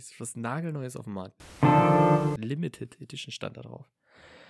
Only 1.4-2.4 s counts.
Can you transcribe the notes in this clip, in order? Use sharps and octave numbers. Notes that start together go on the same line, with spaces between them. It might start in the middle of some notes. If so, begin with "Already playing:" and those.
D3 D#3 F3 D4 A4